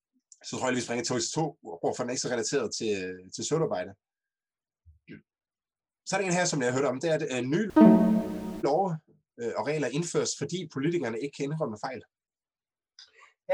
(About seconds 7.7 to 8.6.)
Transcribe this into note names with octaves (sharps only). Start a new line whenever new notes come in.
F#3 A3 D#4